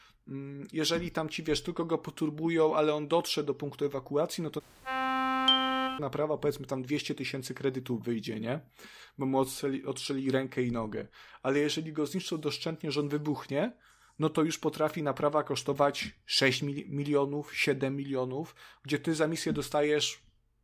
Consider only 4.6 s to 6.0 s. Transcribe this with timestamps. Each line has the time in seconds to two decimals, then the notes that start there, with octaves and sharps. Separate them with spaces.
4.85 C4
5.48 G7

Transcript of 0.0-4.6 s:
y, jeżeli tam ci, wiesz, tylko go poturbują, ale on dotrze do punktu ewakuacji, no to